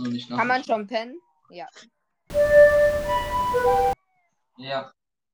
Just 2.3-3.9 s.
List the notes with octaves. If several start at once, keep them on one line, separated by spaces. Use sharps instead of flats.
D5
B5
B5
B4
G5